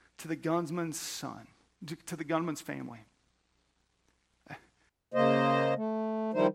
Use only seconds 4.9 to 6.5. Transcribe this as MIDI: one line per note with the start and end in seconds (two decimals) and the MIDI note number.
5.14 5.74 49
5.14 5.74 58
5.14 5.74 72
5.14 5.74 75
5.76 6.31 57
6.34 6.47 51
6.34 6.47 53
6.34 6.47 55
6.34 6.47 63
6.34 6.47 64
6.34 6.47 72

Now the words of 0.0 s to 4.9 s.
to the gunman's son, to, to the gunman's family.